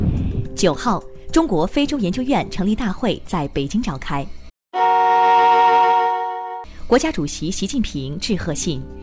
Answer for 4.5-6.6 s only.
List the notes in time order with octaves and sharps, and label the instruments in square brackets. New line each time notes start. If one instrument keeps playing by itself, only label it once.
[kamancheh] F#4 A#4